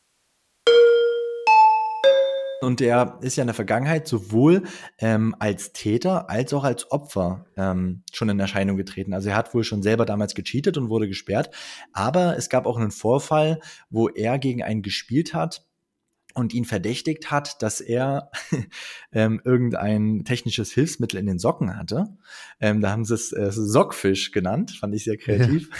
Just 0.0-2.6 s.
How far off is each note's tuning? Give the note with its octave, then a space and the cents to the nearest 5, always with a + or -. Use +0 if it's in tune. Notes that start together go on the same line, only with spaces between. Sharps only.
A#4 +20
A5 -15
C#5 -40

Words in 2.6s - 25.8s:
Und der ist ja in der Vergangenheit sowohl ähm, als Täter als auch als Opfer ähm, schon in Erscheinung getreten. Also er hat wohl schon selber damals gecheatet und wurde gesperrt. Aber es gab auch einen Vorfall, wo er gegen einen gespielt hat, und ihn verdächtigt hat, dass er ähm, irgendein technisches Hilfsmittel in den Socken hatte. Ähm, da haben sie es äh, Sockfisch genannt, fand ich sehr kreativ.